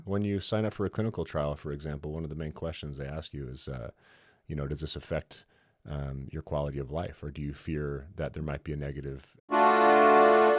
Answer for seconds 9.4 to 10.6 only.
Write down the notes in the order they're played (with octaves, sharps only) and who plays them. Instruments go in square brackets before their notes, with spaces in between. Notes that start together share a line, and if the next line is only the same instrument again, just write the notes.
[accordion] A3 D4 F4 F#4